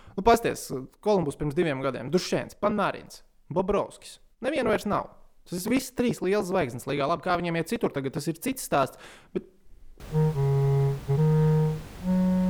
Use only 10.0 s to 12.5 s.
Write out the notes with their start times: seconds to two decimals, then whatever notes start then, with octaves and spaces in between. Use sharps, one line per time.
10.13 D#3
10.33 C#3
11.09 C#3
11.17 D#3
12.01 F#3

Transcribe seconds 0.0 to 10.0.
Nu, Pasties, Kolumbus pirms diviem gadiem- Dušēns, Panmārins, Bobrovskis. Nevienu vairs nav. Tas ir viss trīs liels zvaigznes līgā. Labi, kā viņiem iet citur, tagad tas ir cits stāsts. Bet